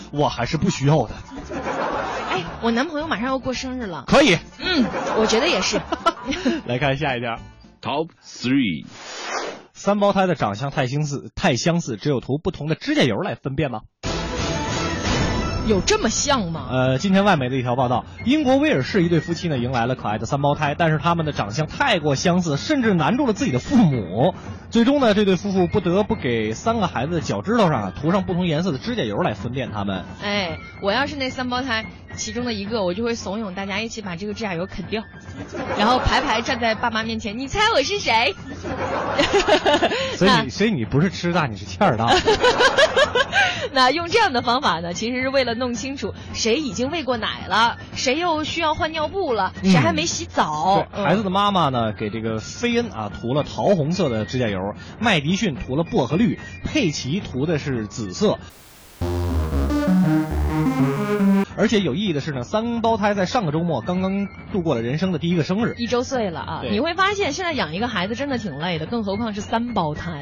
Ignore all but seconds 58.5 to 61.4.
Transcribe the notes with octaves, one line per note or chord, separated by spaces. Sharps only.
F2
D#2
C#2
D4
F#3
D#3
D2
D#3
C4
C#3
G#3
G3